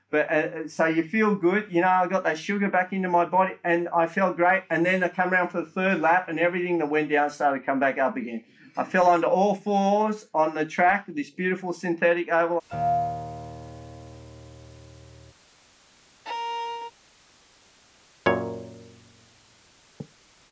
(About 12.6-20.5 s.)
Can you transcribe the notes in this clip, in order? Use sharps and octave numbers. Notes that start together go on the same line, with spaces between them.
D#2 A#2 F5 A#5 E7
A#4
F#2 A#2 C#5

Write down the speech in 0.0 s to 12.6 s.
But uh, uh, so you feel good, you know. I got that sugar back into my body, and I felt great. And then I come around for the third lap, and everything that went down started to come back up again. I fell onto all fours on the track, this beautiful synthetic oval.